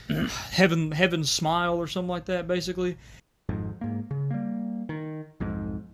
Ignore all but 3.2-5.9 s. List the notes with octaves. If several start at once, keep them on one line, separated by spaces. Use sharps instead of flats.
G#1 F2 G#2
G#2 A#3
C#3
G3 A#3
D#3
B1 F2 G#2